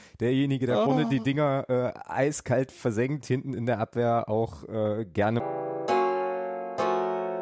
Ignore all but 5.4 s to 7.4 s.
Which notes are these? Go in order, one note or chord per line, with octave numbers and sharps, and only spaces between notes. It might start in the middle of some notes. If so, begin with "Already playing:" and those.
Already playing: E2 C#3 E3 G3
F#3 A#3 C#4 F4 A4
F3 A3 C#4 F#4 A#4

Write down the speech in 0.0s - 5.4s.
derjenige, der vorne die Dinger äh, eiskalt versenkt, hinten in der Abwehr auch äh, gerne